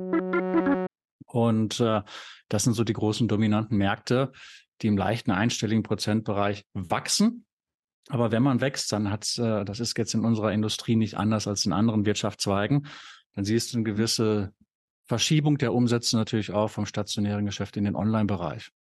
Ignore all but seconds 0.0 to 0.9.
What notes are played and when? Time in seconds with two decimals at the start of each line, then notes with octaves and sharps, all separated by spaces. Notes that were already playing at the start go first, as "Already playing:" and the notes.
Already playing: F#3
0.13 E4
0.33 F4
0.54 E4
0.66 C#4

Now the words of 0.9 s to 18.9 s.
Und äh, das sind so die großen dominanten Märkte, die im leichten einstelligen Prozentbereich wachsen. Aber wenn man wächst, dann hat äh, das ist jetzt in unserer Industrie nicht anders als in anderen Wirtschaftszweigen. Dann siehst du eine gewisse Verschiebung der Umsätze natürlich auch vom stationären Geschäft in den Online-Bereich.